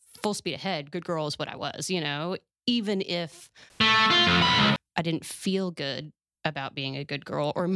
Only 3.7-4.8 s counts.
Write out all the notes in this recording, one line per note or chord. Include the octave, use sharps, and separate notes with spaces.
A3
F4
F2
B1 B5
C#2